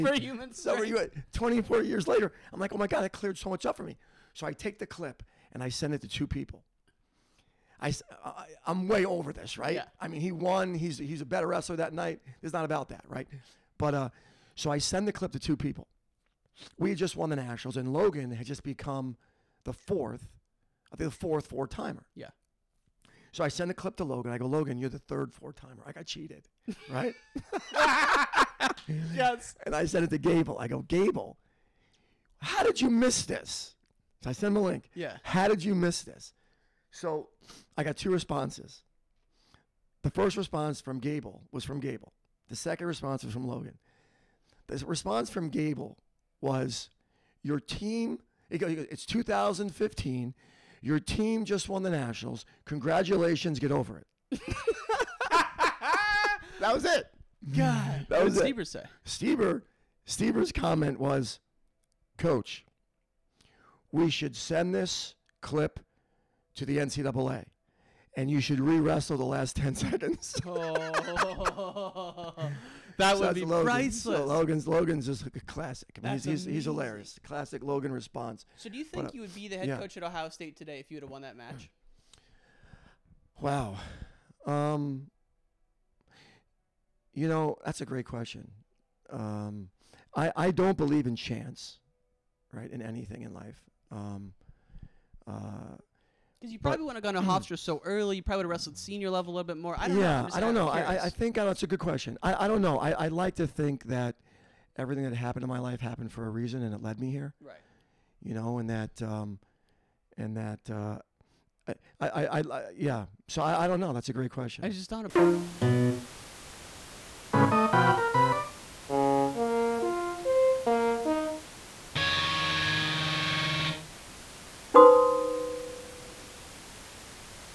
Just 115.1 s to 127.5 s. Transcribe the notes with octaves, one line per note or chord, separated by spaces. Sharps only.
F3 D#4 F4
B2
A2 C#3 G#3 B4
A3 D#5
B2 F3 F#4 G5 B5
A#4
C3 B4 B5
D5
C#3
A#3
F4
C5
A#3
D#4
D#3 C#5
D4 D#4 B4 C5 C6 D#6